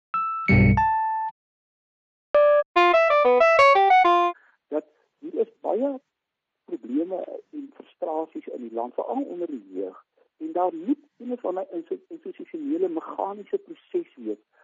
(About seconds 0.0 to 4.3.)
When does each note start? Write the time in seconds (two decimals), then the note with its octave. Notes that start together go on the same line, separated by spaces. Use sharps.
0.14 E6
0.48 B1 G2 B2 G3 C#7
0.77 A5
2.35 D5
2.76 F4
2.94 E5
3.10 D5
3.25 B3
3.40 E5
3.58 C#5
3.75 G4
3.90 F#5
4.04 F4